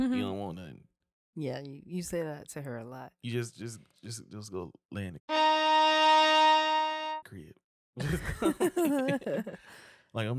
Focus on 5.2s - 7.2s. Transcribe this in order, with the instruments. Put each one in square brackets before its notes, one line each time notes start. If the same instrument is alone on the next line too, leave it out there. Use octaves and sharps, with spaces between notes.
[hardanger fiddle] D#4 A#5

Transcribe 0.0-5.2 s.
mm-hmm. don't want nothing. yeah, you, you say that to her a lot. You just, just, just, just go lay in the